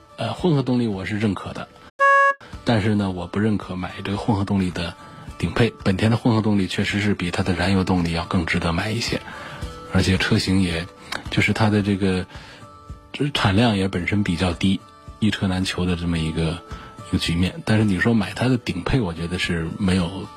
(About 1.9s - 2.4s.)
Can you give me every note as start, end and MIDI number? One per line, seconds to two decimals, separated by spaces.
2.00 2.30 73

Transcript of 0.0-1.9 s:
呃，混合动力我是认可的，